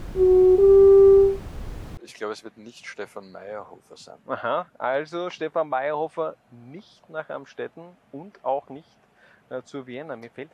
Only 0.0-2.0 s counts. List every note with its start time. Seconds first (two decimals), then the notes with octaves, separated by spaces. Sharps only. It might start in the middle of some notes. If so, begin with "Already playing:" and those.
0.17 F#4
0.58 G4